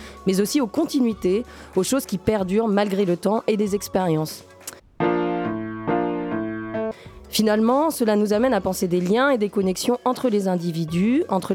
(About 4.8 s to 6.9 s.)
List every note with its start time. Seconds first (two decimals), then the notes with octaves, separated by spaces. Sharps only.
5.00 F3 A#3 D4 F4
5.45 A2
5.87 F3 A#3 D4 F4
6.31 A2
6.74 A3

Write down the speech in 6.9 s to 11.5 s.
Finalement, cela nous amène à penser des liens et des connexions entre les individus, entre